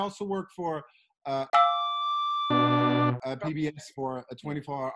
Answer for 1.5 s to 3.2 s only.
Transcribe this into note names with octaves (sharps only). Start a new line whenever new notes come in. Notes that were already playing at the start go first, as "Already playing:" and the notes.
F5 G#5 D6 E6
B2 D4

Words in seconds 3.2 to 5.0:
a PBS for a 24-hour